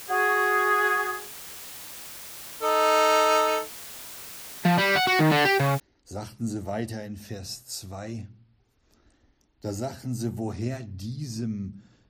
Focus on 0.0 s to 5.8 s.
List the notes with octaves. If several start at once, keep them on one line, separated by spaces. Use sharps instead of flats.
F#4 G#4
D#4 A4
F3
G3
F#5
F#4
D#3
D3
G4
C#3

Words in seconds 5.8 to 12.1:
sagten sie weiter in Vers 2, da sagten sie, woher diesem